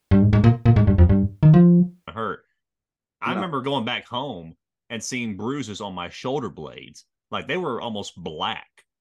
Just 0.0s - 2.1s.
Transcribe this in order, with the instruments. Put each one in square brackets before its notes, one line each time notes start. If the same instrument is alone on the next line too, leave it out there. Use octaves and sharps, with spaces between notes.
[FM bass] G2
G#2
G#2
A#2
A#2
G#2
G2
F2
G2
D#3
F3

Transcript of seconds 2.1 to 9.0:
to hurt. I no. remember going back home and seeing bruises on my shoulder blades, like they were almost black.